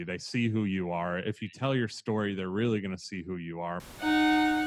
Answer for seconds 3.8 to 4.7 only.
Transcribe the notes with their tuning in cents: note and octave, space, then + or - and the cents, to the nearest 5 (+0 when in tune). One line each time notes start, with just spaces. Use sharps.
D#4 -20 F#5 -5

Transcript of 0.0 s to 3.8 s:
They see who you are. If you tell your story they're really going to see who you are.